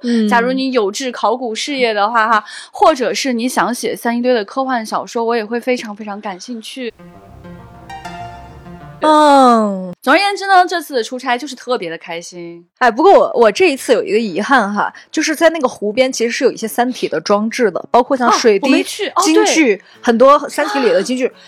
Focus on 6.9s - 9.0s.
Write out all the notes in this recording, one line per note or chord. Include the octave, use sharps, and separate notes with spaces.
F3
G2
C2
F3
A#2
C2
C2 G5 A#5
F3 F5 A5
A#2
C2
D2
F3
D3